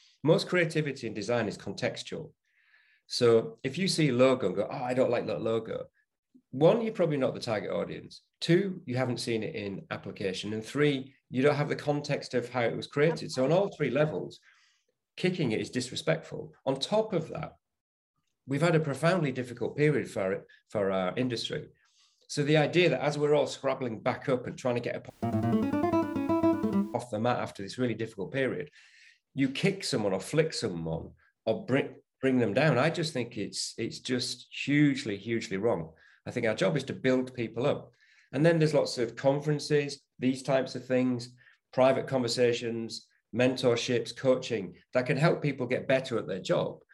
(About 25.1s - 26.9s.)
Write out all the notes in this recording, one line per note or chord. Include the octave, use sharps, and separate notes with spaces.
A#2
A2
A#2
A3
C#4
D4
F4
E4
D4
C#4
E4
E4
D4
A3
G3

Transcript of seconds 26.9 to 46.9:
off the mat after this really difficult period, you kick someone or flick someone or bring bring them down. I just think it's it's just hugely, hugely wrong. I think our job is to build people up. And then there's lots of conferences, these types of things, private conversations, mentorships, coaching that can help people get better at their job.